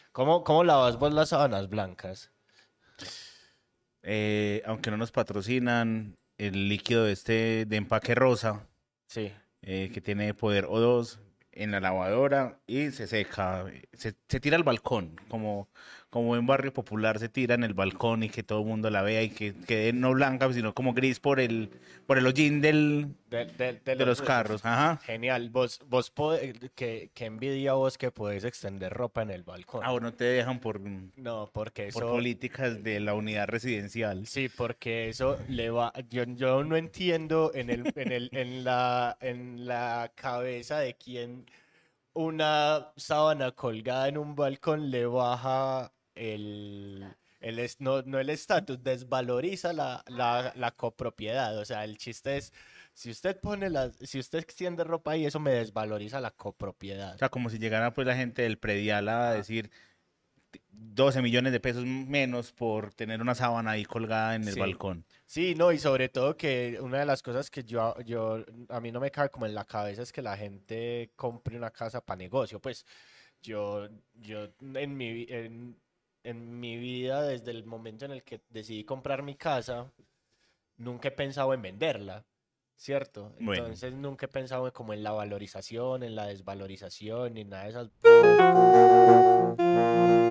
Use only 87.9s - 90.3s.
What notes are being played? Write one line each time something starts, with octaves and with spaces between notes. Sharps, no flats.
A#2 A#4
F3 G#4
F3 F#4
A#2 F#4
A#2
A#2
A#2
A#2
F3
F3 F4
A#2
F3
A#2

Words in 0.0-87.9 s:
¿Cómo, cómo lavas vos las sábanas blancas? Eh, aunque no nos patrocinan, el líquido este de empaque rosa, Sí. eh, que tiene poder O2 en la lavadora y se seca. Se, se tira al balcón, como, como en barrio popular se tira en el balcón y que todo el mundo la vea y que quede no blanca, sino como gris por el, por el hollín del, De, de- de los carros. Ajá. Genial, vos, vos que, que envidia vos que podés extender ropa en el balcón. Ah, bueno, te dejan por, No, porque por eso... políticas de la unidad residencial. Sí, porque eso le va... Yo, yo no entiendo en, el, en, el, en, la, en la cabeza de quién una sábana colgada en un balcón le baja el... el es- no, no el estatus, desvaloriza la, la, la copropiedad. O sea, el chiste es, si usted pone las, si usted extiende ropa ahí, eso me desvaloriza la copropiedad. O sea, como si llegara pues la gente del predial a decir 12 millones de pesos menos por tener una sábana ahí colgada en el Sí. balcón. Sí, no, y sobre todo que una de las cosas que yo, yo, a mí no me cabe como en la cabeza es que la gente compre una casa para negocio. Pues yo, yo en mi, en, en mi vida, desde el momento en el que decidí comprar mi casa, nunca he pensado en venderla, ¿cierto? Bueno. Entonces nunca he pensado como en la valorización, en la desvalorización, ni nada de esas